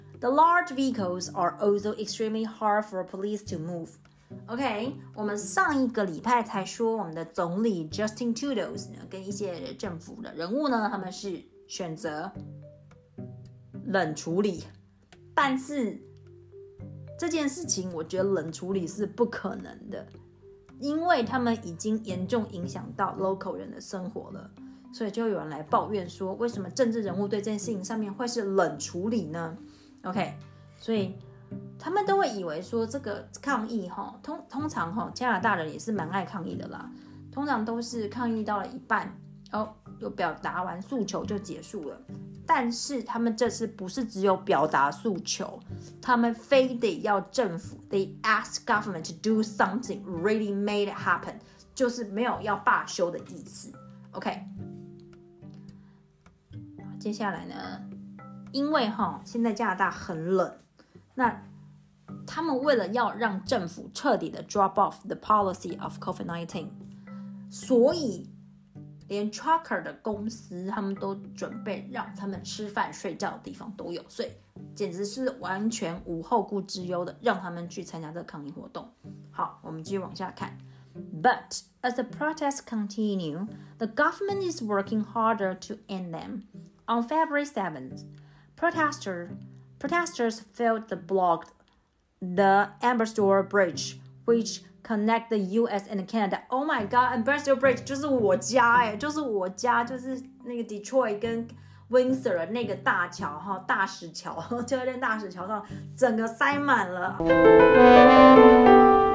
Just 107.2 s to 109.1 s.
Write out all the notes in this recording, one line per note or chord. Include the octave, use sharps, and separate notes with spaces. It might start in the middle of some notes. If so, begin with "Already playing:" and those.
Already playing: E3
C5
A4
B4
B3 C5
D5
C4
D5
B3 A4
G4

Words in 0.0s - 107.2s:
The large vehicles are also extremely hard for police to move. OK，我们上一个礼拜才说，我们的总理 Justin Trudeau，跟一些政府的人物呢，他们是选择冷处理。但是这件事情，我觉得冷处理是不可能的，因为他们已经严重影响到 local 人的生活了。所以就有人来抱怨说，为什么政治人物对这件事情上面会是冷处理呢？OK，所以。他们都会以为说这个抗议哈，通通常哈，加拿大人也是蛮爱抗议的啦。通常都是抗议到了一半，哦，有表达完诉求就结束了。但是他们这次不是只有表达诉求，他们非得要政府，they ask government to do something really made it happen，就是没有要罢休的意思。OK，接下来呢，因为哈现在加拿大很冷，那 他们为了要让政府彻底的 drop off the policy of COVID-19，所以 连 trucker 的公司他们都准备让他们吃饭睡觉的地方都有，所以 简直是完全无后顾之忧的让他们去参加这个抗议活动。好，我们继续往下看。But as the protests continue, the government is working harder to end them. On February 7th, protesters protesters failed to block the Ambassador Bridge, which connect the U.S. and Canada. Oh my God, Ambassador Bridge 就是我家哎，就是我家，就是那个 Detroit 跟 Windsor 的那个大桥哈，大石桥，就在大石桥上，整个塞满了。